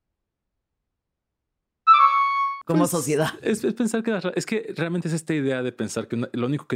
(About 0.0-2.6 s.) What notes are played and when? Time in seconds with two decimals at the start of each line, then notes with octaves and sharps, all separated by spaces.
1.87 E6
1.93 D6
1.99 C#6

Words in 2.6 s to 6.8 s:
como pues, sociedad. Es, pensar que es que realmente es esta idea de pensar que lo único que